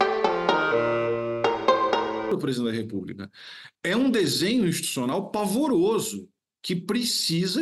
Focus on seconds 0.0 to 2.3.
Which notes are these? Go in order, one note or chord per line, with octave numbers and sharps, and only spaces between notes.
A3 G4
F3 A4
D#3 A#4
A#2
A#2
A2 A#4
C5
A#4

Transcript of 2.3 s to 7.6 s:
o presidente da República. É um desenho institucional pavoroso que precisa